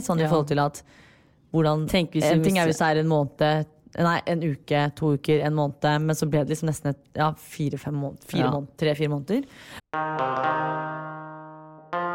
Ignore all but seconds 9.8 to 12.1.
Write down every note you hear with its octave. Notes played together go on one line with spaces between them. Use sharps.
D#3
C3
C3
D#3
F3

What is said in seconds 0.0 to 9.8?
sånn i forhold til at hvordan En ting er hvis det er en måned Nei, en uke, to uker, en måned, men så ble det liksom nesten et, ja, fire-fem måneder, fire Ja. måneder, tre-fire måneder.